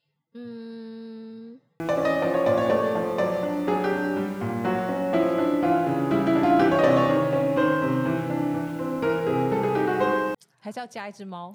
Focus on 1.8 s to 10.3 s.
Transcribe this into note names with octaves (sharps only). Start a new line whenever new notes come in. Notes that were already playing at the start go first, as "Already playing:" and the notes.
Already playing: E3
D5
C#4
D#5
F3 D5
C#5
A#2 D5
C#5
A3 D5
F3
F#3 D5
D4
F#3 G#4
G4
D4
G3
A#2
F#3 F#4
C#4
F3 E4
D4
E3 F4
C#3
G3 E4
E4
D4
F4
E3 G4
C#5
D#5
C3 D5
C#5
D#3
C#4
D#3 C5
C3
E3
D4
E3
C4
E3 A#4
C3 G#4
G3 A4
G#4
D#4 G4
F#4
G#3 C5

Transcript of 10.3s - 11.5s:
还是要加一只猫？